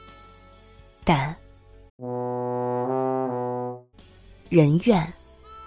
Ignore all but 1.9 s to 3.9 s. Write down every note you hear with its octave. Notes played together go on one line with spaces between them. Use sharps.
B2
C3
B2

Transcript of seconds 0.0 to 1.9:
但